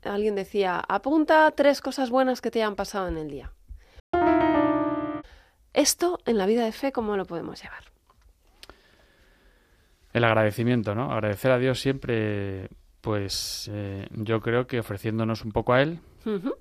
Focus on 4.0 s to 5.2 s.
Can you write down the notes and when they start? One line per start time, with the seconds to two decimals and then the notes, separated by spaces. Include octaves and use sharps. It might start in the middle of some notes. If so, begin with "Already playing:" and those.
4.13 F4
4.21 D#4
4.26 E4
4.41 D#4
4.54 D4